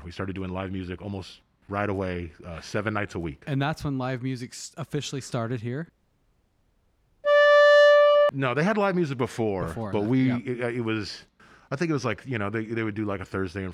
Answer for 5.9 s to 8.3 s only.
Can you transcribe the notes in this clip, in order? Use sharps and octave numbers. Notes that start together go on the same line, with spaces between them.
D5